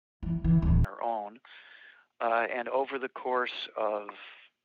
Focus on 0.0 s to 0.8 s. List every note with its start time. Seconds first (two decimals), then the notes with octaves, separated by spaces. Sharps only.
0.23 E3
0.44 E3
0.62 D1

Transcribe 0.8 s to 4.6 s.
her own. Uh and over the course of